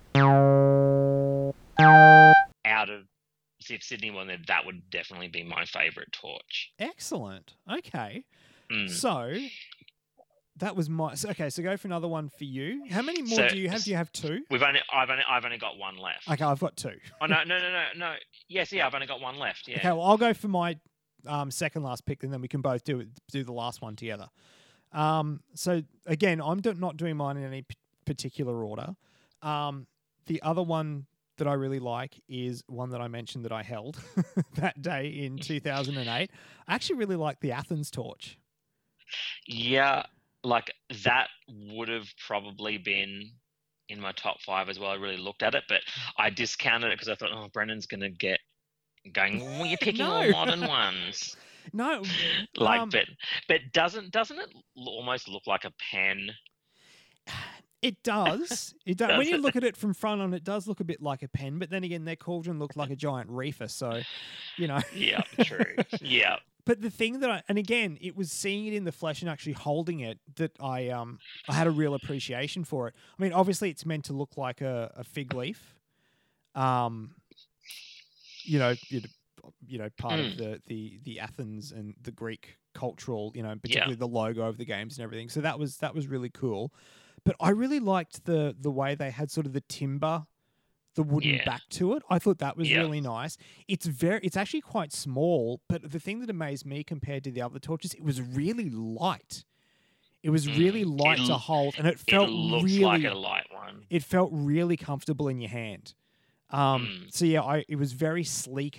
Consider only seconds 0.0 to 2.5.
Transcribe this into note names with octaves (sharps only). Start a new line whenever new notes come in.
C#3
D#3 G5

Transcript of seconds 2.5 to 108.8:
out of if Sydney won there, that would definitely be my favourite torch. Excellent. Okay. Mm. So that was my. So, okay, so go for another one for you. How many more So- do you have? Do you have two? We've only I've only I've only got one left. Okay, I've got two. Oh no no no no no. Yes, yeah, I've only got one left. Yeah. Okay, well, I'll go for my um, second last pick, and then we can both do it, do the last one together. Um, so again, I'm do- not doing mine in any p- particular order. Um, the other one that I really like is one that I mentioned that I held that day in 2008. I actually really like the Athens torch. Yeah, like that would have probably been in my top five as well. I really looked at it, but I discounted it because I thought, oh, Brendan's going to get going. Well, you're picking all modern ones. No, Like, um, but but doesn't doesn't it almost look like a pen? It does. It does. when you look at it from front on, it does look a bit like a pen. But then again, their cauldron looked like a giant reefer. So, you know. Yeah, true. yeah. But the thing that I and again, it was seeing it in the flesh and actually holding it that I um I had a real appreciation for it. I mean, obviously, it's meant to look like a, a fig leaf. Um, you know, you you know, part of Mm. the the the Athens and the Greek cultural, you know, particularly the logo of the games and everything. So that was that was really cool. But I really liked the the way they had sort of the timber, the wooden Yeah. back to it. I thought that was Yeah. really nice. It's very it's actually quite small, but the thing that amazed me compared to the other torches, it was really light. It was really light Mm. It to hold, and it felt it really like a light one. it felt really comfortable in your hand. Um, Mm. So yeah, I, it was very sleek